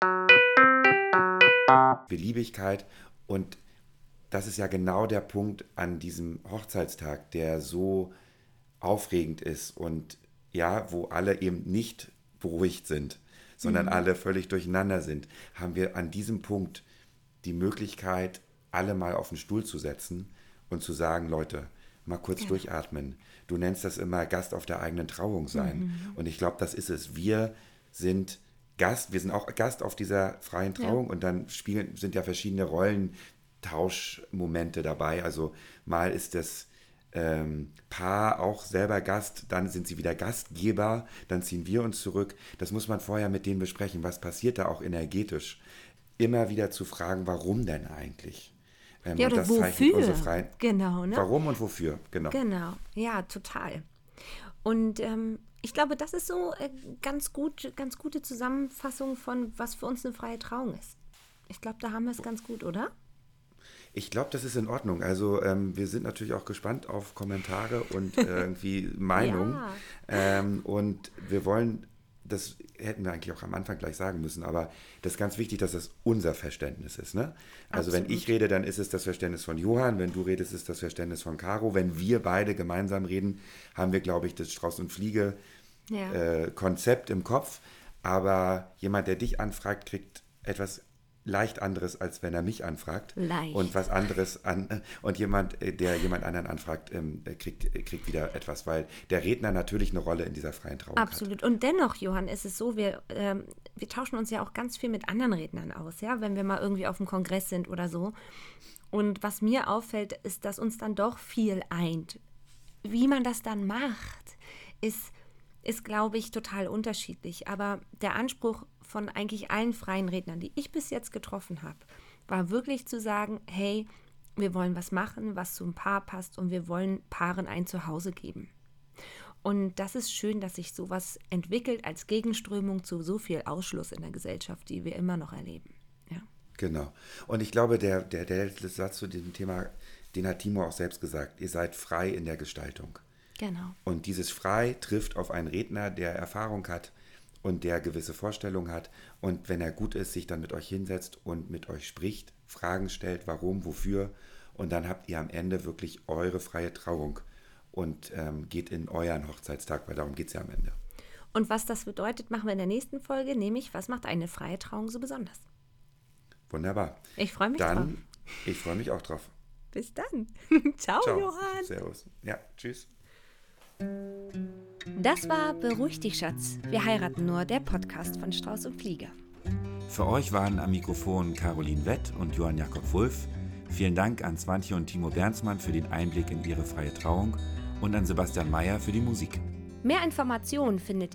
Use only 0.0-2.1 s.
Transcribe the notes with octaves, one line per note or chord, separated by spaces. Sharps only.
F#3
B4
C4
G4
F#3
B4
C3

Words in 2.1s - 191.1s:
Beliebigkeit und das ist ja genau der Punkt an diesem Hochzeitstag, der so aufregend ist und ja, wo alle eben nicht beruhigt sind, sondern mhm. alle völlig durcheinander sind, haben wir an diesem Punkt die Möglichkeit, alle mal auf den Stuhl zu setzen und zu sagen, Leute, mal kurz ja. durchatmen. Du nennst das immer Gast auf der eigenen Trauung sein. Mhm. Und ich glaube, das ist es. Wir sind Gast, wir sind auch Gast auf dieser freien Trauung ja. und dann spielen, sind ja verschiedene Rollentauschmomente dabei. Also mal ist das ähm, Paar auch selber Gast, dann sind sie wieder Gastgeber, dann ziehen wir uns zurück. Das muss man vorher mit denen besprechen. Was passiert da auch energetisch? Immer wieder zu fragen, warum denn eigentlich? Ähm, ja, oder wofür? Genau, ne? Warum und wofür, genau. Genau, ja, total. Und ähm, ich glaube, das ist so äh, ganz gut, ganz gute Zusammenfassung von, was für uns eine freie Trauung ist. Ich glaube, da haben wir es ganz gut, oder? Ich glaube, das ist in Ordnung. Also ähm, wir sind natürlich auch gespannt auf Kommentare und äh, irgendwie Meinungen. Ja. Ähm, und wir wollen, das hätten wir eigentlich auch am Anfang gleich sagen müssen, aber das ist ganz wichtig, dass das unser Verständnis ist. Ne? Also Absolut. wenn ich rede, dann ist es das Verständnis von Johann, wenn du redest, ist es das Verständnis von Caro. Wenn wir beide gemeinsam reden, haben wir, glaube ich, das Strauß und Fliege ja. äh, im Kopf. Aber jemand, der dich anfragt, kriegt etwas leicht anderes, als wenn er mich anfragt. Leicht. Und was anderes an und jemand, äh, der jemand anderen anfragt, ähm, äh, kriegt, äh, kriegt wieder etwas, weil der Redner natürlich eine Rolle in dieser freien Trauung Absolut. hat. Und dennoch, Johann, ist es so, wir, ähm, wir tauschen uns ja auch ganz viel mit anderen Rednern aus, ja, wenn wir mal irgendwie auf dem Kongress sind oder so. Und was mir auffällt, ist, dass uns dann doch viel eint. Wie man das dann macht, ist ist, glaube ich, total unterschiedlich. Aber der Anspruch von eigentlich allen freien Rednern, die ich bis jetzt getroffen habe, war wirklich zu sagen, hey, wir wollen was machen, was zum Paar passt und wir wollen Paaren ein Zuhause geben. Und das ist schön, dass sich sowas entwickelt als Gegenströmung zu so viel Ausschluss in der Gesellschaft, die wir immer noch erleben. Ja. Genau. Und ich glaube, der, der, der letzte Satz zu diesem Thema, den hat Timo auch selbst gesagt, ihr seid frei in der Gestaltung. Genau. Und dieses Frei trifft auf einen Redner, der Erfahrung hat und der gewisse Vorstellungen hat. Und wenn er gut ist, sich dann mit euch hinsetzt und mit euch spricht, Fragen stellt, warum, wofür. Und dann habt ihr am Ende wirklich eure freie Trauung und ähm, geht in euren Hochzeitstag, weil darum geht es ja am Ende. Und was das bedeutet, machen wir in der nächsten Folge, nämlich was macht eine freie Trauung so besonders? Wunderbar. Ich freue mich Dann, drauf. ich freue mich auch drauf. Bis dann. Ciao, Ciao. Johann. Servus. Ja, tschüss. Das war Beruhig dich, Schatz. Wir heiraten nur, der Podcast von Strauß und Flieger. Für euch waren am Mikrofon Caroline Wett und Johann Jakob Wulff. Vielen Dank an Swantje und Timo Bernsmann für den Einblick in ihre freie Trauung und an Sebastian Mayer für die Musik. Mehr Informationen findet